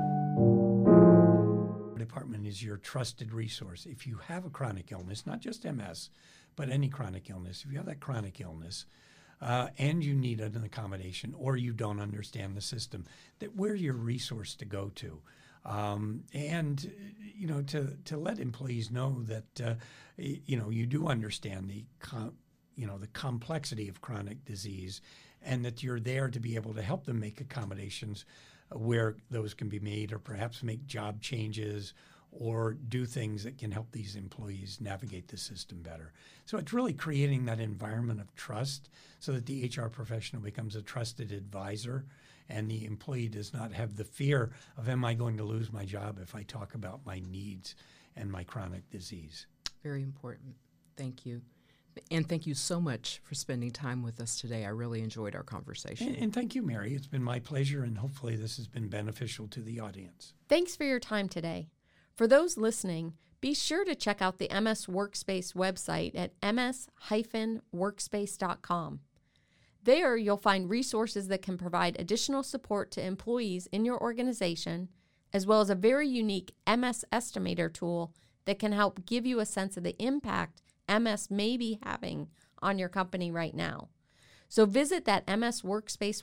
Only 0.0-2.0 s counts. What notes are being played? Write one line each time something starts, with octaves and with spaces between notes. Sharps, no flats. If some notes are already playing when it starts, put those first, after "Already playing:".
Already playing: D3 G3 F#5
A#2 G3
A2 F3 G#3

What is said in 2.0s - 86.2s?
department is your trusted resource. If you have a chronic illness, not just MS, but any chronic illness, if you have that chronic illness, uh, and you need an accommodation or you don't understand the system, that we're your resource to go to. Um, and you know to to let employees know that uh, you know you do understand the com- you know the complexity of chronic disease, and that you're there to be able to help them make accommodations where those can be made, or perhaps make job changes or do things that can help these employees navigate the system better. So it's really creating that environment of trust so that the HR professional becomes a trusted advisor and the employee does not have the fear of, am I going to lose my job if I talk about my needs and my chronic disease? Very important. Thank you. And thank you so much for spending time with us today. I really enjoyed our conversation. And, and, thank you, Mary. It's been my pleasure, and hopefully, this has been beneficial to the audience. Thanks for your time today. For those listening, be sure to check out the MS Workspace website at ms-workspace.com. There, you'll find resources that can provide additional support to employees in your organization, as well as a very unique MS estimator tool that can help give you a sense of the impact MS may be having on your company right now. So visit that MS Workspace